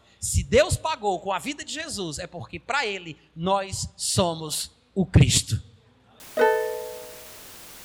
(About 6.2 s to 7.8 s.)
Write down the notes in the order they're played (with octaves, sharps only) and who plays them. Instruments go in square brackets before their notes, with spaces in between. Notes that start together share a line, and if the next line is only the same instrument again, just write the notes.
[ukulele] A4 B4 D#5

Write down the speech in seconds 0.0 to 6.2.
Se Deus pagou com a vida de Jesus, é porque para Ele nós somos o Cristo.